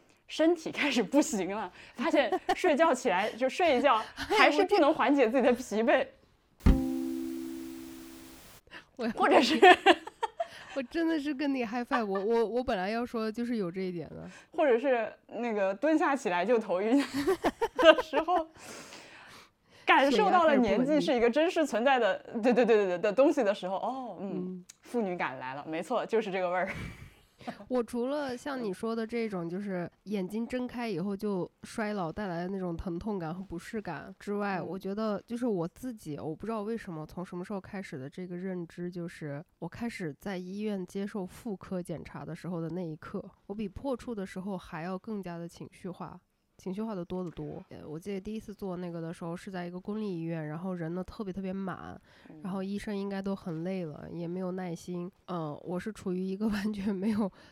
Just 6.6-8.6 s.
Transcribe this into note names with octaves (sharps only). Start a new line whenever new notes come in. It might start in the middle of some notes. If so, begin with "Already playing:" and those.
C4 E4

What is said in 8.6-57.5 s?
或者是，我真的是跟你嗨翻，我我我本来要说就是有这一点的，或者是那个蹲下起来就头晕的时候。感受到了年纪是一个真实存在的，对对对对对的东西的时候，哦，嗯，妇女感来了，没错，就是这个味儿。我除了像你说的这种，就是眼睛睁开以后就衰老带来的那种疼痛感和不适感之外，我觉得就是我自己，我不知道为什么从什么时候开始的这个认知，就是我开始在医院接受妇科检查的时候的那一刻，我比破处的时候还要更加的情绪化。情绪化的多得多。我记得第一次做那个的时候是在一个公立医院，然后人呢特别特别满，然后医生应该都很累了，也没有耐心。嗯，我是处于一个 完全没有。